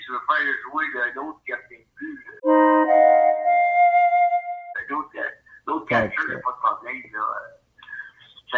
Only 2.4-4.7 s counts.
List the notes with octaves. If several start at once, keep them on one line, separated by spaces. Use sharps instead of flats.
D#4 C5 B5
D#5 F5 F#5
F5